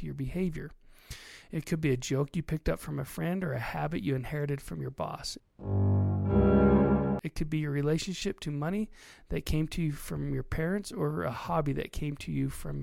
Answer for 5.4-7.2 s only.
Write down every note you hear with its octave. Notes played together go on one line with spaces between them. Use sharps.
G1
C#2 G3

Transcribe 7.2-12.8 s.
It could be your relationship to money that came to you from your parents or a hobby that came to you from